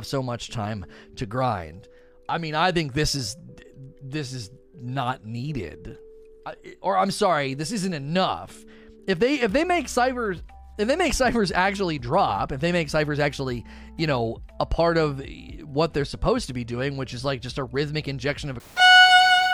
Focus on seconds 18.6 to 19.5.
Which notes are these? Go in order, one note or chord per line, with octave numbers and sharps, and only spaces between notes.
F#5